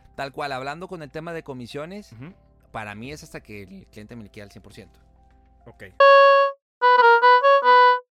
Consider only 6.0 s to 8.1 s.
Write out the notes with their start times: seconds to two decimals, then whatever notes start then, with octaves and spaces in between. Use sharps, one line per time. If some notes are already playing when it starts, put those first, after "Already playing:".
Already playing: C#5
6.82 B4
6.97 B4
7.02 A#4
7.22 B4
7.43 C#5
7.64 B4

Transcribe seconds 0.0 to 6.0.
tal cual, hablando con el tema de comisiones, para mí es hasta que el cliente me liquida al 100%. Ok.